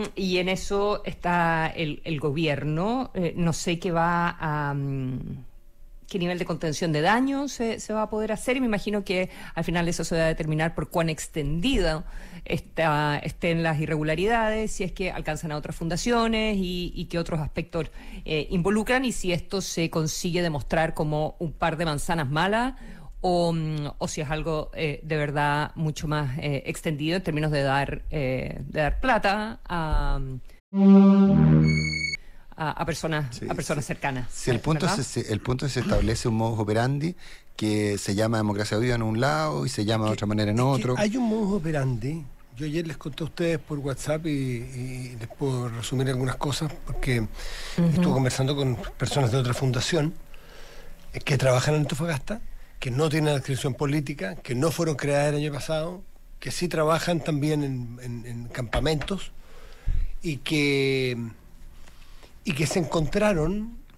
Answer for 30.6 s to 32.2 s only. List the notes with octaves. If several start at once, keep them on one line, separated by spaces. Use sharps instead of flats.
G3
D#2
C#7